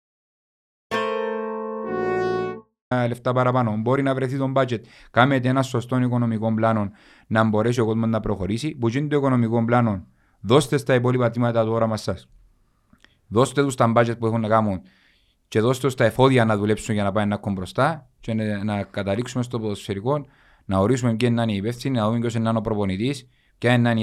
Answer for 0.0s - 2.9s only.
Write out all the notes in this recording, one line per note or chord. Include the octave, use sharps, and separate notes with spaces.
A3 A#4 C5
A#1 F#4